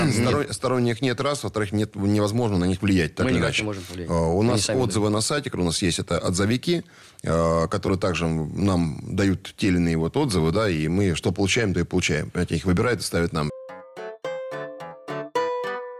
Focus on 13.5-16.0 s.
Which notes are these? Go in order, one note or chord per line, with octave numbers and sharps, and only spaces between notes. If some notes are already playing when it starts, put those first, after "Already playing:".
Already playing: C5
F#2
F#3 A3
E2 C5
D3 F#3 A3
E2
D3 F#3 A3
A2 B4
G3 B3